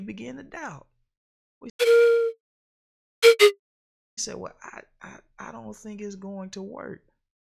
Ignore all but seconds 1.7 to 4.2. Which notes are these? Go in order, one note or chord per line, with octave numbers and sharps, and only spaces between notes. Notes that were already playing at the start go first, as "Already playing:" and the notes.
B4
A#4
A#4
G#4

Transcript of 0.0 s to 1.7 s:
begin to doubt. We